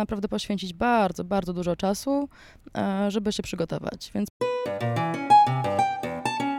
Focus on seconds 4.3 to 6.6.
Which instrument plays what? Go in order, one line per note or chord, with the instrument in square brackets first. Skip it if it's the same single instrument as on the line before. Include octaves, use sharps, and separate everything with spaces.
[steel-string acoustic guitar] B4
G2
A#2
E3
C#4
G#5
C3
G2
G5
E2
A5
C#4